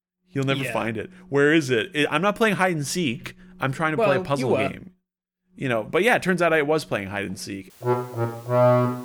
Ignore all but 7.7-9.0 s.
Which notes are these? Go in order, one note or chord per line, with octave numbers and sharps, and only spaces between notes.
B2
A#2
B2